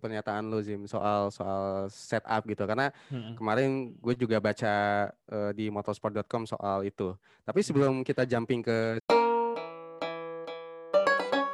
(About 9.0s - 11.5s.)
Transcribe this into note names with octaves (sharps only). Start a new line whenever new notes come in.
A#3 C#4 A#4
E3
E3
E3
G3 D5
C#5
B4
C#4 C#5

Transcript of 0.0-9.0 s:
pernyataan lo Zim soal soal setup gitu karena hmm. kemarin gue juga baca uh, di motorsport.com soal itu. Tapi sebelum kita jumping ke